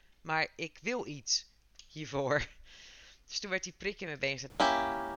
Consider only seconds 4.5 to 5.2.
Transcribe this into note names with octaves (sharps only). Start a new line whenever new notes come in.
A#3 C#4 E4 G4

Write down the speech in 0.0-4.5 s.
Maar ik wil iets hiervoor. Dus toen werd die prik in mijn been gezet.